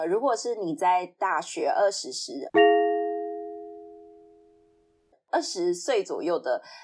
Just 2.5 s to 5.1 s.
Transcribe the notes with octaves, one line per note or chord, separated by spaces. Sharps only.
E4 G#4 F5 A#6 F7